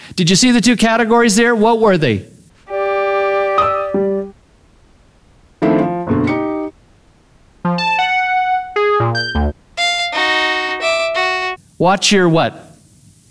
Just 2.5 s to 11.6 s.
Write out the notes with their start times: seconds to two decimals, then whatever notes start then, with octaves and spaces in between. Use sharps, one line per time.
2.71 G4 D5
3.58 D#6 E6
3.94 G3
5.62 D#3 F3 A3 C4 D4 E4
5.81 F3
6.07 F#1 B2 D3
6.27 D#4 G4 C#7
7.65 F3
7.78 A5
7.98 F#5
8.76 G#4
9.00 A#2
9.15 G6
9.35 D2
9.77 F5
10.13 D#4 F#4
10.82 E5 D6
11.14 F#4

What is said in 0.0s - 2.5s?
Did you see the two categories there? What were they?